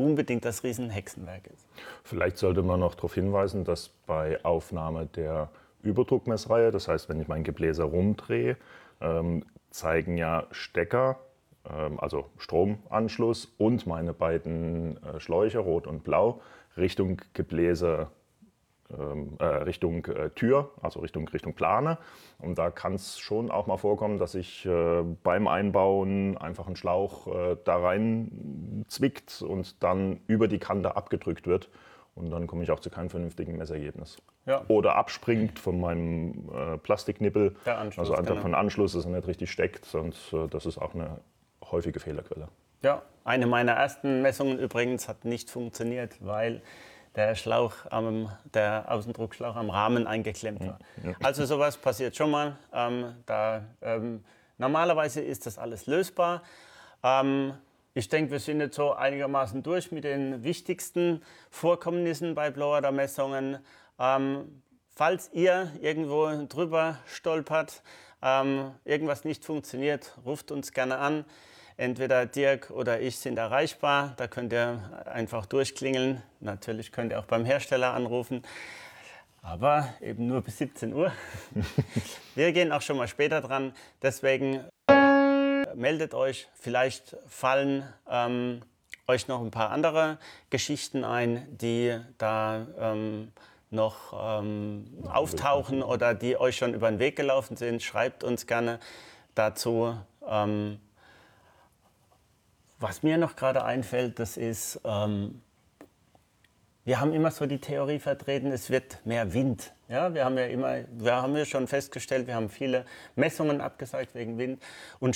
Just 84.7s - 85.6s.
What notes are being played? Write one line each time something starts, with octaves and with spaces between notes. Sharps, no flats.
C#4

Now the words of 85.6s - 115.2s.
meldet euch. Vielleicht fallen ähm, euch noch ein paar andere Geschichten ein, die da ähm, noch ähm, auftauchen oder die euch schon über den Weg gelaufen sind. Schreibt uns gerne dazu. Ähm, was mir noch gerade einfällt, das ist, ähm, wir haben immer so die Theorie vertreten, es wird mehr Wind. Ja, wir haben ja immer, wir haben ja schon festgestellt, wir haben viele Messungen abgesagt wegen Wind. Und